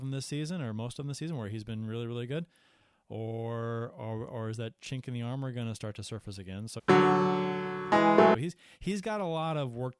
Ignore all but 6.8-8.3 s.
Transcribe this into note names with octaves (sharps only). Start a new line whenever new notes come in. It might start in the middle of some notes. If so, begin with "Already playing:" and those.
D3 F#3
E3 G#3
F#3 A3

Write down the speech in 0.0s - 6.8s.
them this season, or most of them this season, where he's been really really good? or or or is that chink in the armor going to start to surface again? So